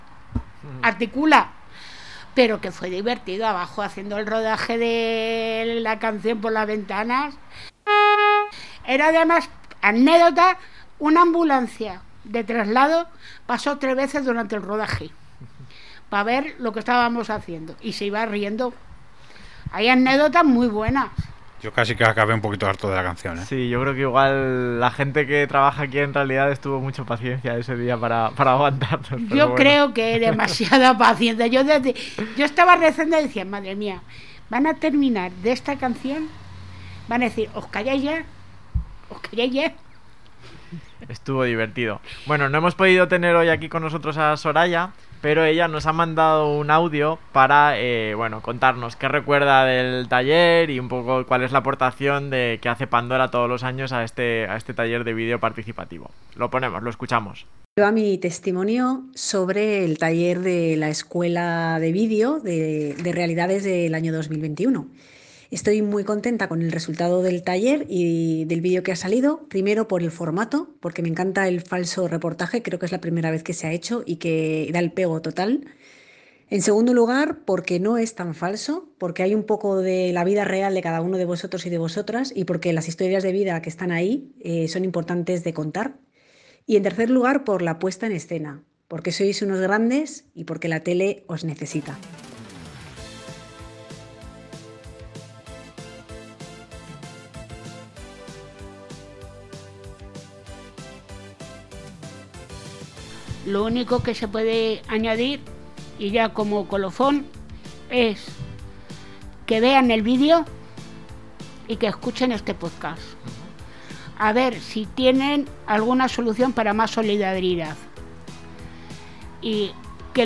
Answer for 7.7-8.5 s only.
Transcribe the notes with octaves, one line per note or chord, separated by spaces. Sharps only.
G#4
G#4